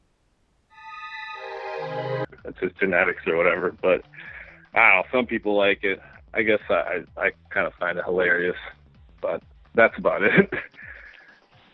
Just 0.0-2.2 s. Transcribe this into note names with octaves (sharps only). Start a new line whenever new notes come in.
A5 D#6 B6
G4 A#4 C5 D#5 G#5
C3 D#3 G#4 C5 D#5 B5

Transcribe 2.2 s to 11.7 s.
It's just genetics or whatever. But I don't know. Some people like it. I guess I I, I kind of find it hilarious, but that's about it.